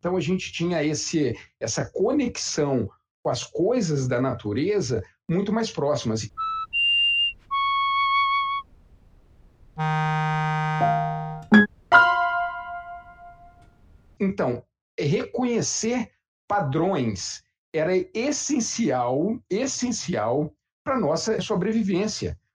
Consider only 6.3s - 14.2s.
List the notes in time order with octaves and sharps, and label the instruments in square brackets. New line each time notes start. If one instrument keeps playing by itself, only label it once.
[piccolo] E6
F7
C#6
[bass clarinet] D#3
[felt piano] F5
G#3 G#6
[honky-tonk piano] F5 B5 C6 F6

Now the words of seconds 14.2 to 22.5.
Então, reconhecer padrões era essencial, essencial para nossa sobrevivência.